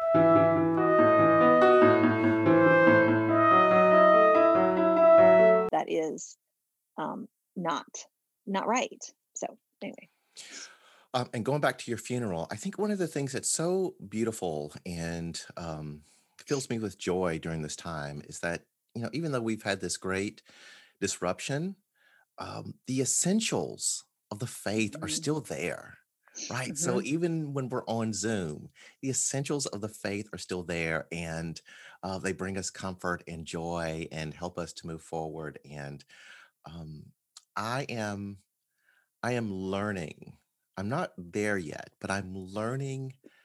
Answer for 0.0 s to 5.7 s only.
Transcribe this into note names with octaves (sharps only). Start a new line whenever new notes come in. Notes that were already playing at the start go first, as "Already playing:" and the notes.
Already playing: E5
E3
E3
E3
F#4 D#5
A2
E3
B3
F#4
A2
A2
A2
E3 C5
E3
A2
A2
E4 D#5
F#3
F#3
E4
A3
E4
F#3
E4
E4 E5
F#3
A3